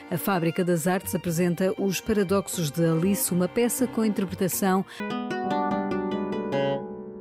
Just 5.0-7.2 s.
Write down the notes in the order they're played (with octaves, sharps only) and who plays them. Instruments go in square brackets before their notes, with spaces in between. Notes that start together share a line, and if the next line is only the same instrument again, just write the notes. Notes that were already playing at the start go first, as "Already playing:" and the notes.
Already playing: [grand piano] G#3 [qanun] B4
[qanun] B3
F#4
[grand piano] G3
[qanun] D4
[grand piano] G3 [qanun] D4
[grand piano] F#3 [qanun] D4
[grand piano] G#3 [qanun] B4
[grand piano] A3 [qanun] B4
[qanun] C#3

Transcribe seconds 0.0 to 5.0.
A Fábrica das Artes apresenta Os Paradoxos de Alice, uma peça com interpretação